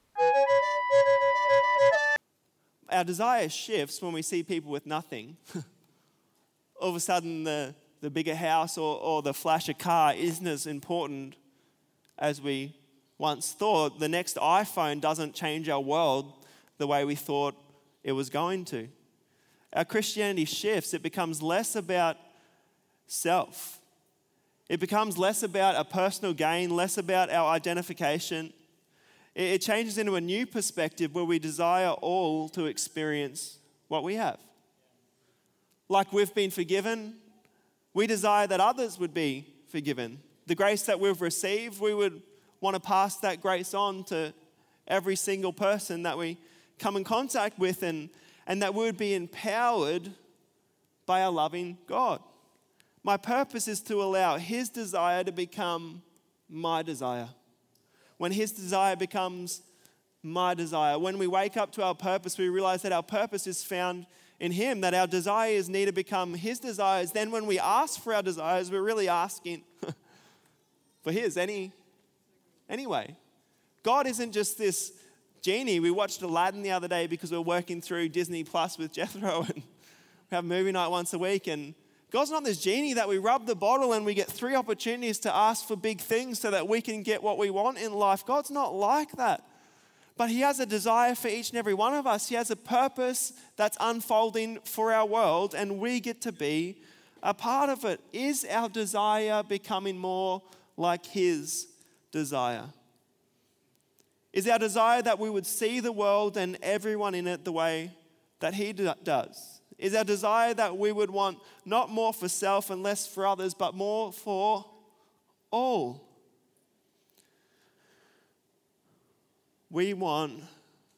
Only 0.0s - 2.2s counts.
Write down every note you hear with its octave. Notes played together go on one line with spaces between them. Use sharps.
B4 G#5
C#5
C#5 B5
D5
C#5
C#5
C#5
D5
C#5
D5
C#5 B5
D5 E5 A5